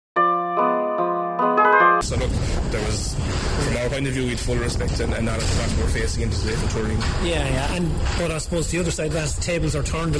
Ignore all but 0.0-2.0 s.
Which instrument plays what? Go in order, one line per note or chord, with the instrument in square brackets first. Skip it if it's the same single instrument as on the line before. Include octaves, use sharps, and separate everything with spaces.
[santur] F3 D5
G#3 B3
F3
G#3 B3
G#4
B4
C5
F3 D5